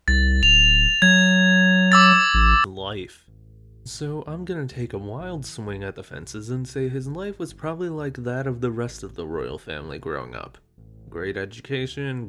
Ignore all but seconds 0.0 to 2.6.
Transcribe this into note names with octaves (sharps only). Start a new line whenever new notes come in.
C2 A6
D1 F7
F#3 G#6
D6 E6 A6
A1